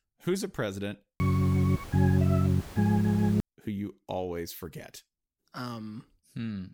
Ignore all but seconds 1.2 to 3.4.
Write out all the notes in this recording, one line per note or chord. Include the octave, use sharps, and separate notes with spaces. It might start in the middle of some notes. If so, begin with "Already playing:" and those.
Already playing: F#2 C#3 F#3 C#6
F#2 C#3 F#3 G#5
E5
G#2 F3 G#3 G#5
G#5